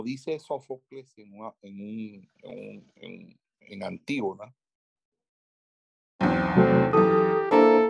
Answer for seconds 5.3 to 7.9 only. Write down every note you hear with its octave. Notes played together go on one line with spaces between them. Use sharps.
B1 E2 C4
C3 F#3 A3 C4
F#2 E3 G4 A4 D#6
A#3 D4 E4 A4 C5 A#5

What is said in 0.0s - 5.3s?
dice Sófocles en, en, en, en Antígona,